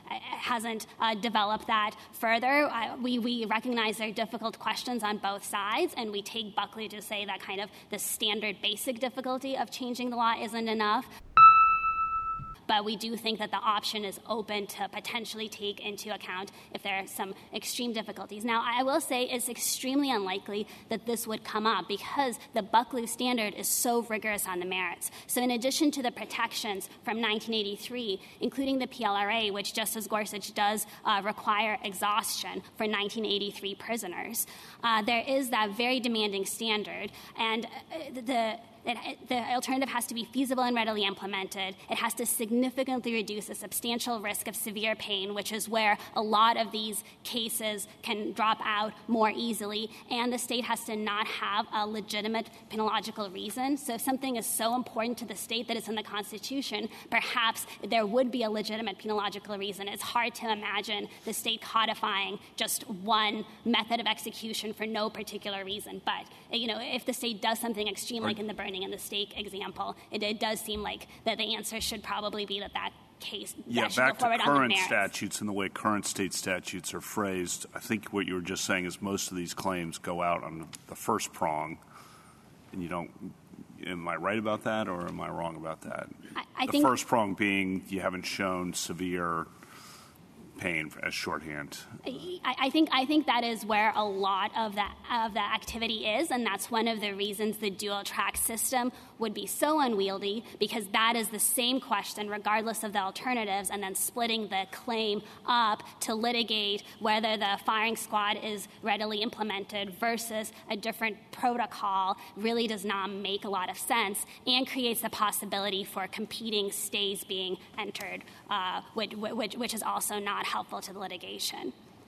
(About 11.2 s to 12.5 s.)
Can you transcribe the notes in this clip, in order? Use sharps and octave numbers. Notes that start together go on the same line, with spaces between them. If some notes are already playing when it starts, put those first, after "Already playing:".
E6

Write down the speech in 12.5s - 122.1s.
But we do think that the option is open to potentially take into account if there are some extreme difficulties. Now, I will say it's extremely unlikely that this would come up because the Bucklew standard is so rigorous on the merits. So, in addition to the protections from 1983, including the PLRA, which Justice Gorsuch does uh, require exhaustion for 1983 prisoners, uh, there is that very demanding standard. And uh, the it, the alternative has to be feasible and readily implemented. It has to significantly reduce a substantial risk of severe pain, which is where a lot of these cases can drop out more easily. And the state has to not have a legitimate penological reason. So if something is so important to the state that it's in the Constitution, perhaps there would be a legitimate penological reason. It's hard to imagine the state codifying just one method of execution for no particular reason. But, you know, if the state does something extreme, like in the burning in the stake example, it, it does seem like that the answer should probably be that that case. Yeah, back to current statutes and the way current state statutes are phrased. I think what you were just saying is most of these claims go out on the first prong, and you don't. Am I right about that, or am I wrong about that? I, I the first prong being you haven't shown severe pain as shorthand. I, I, think I think that is where a lot of that of the activity is, and that's one of the reasons the dual track system would be so unwieldy because that is the same question regardless of the alternatives, and then splitting the claim up to litigate whether the firing squad is readily implemented versus a different protocol really does not make a lot of sense and creates the possibility for competing stays being entered, uh, which, which, which is also not helpful to the litigation.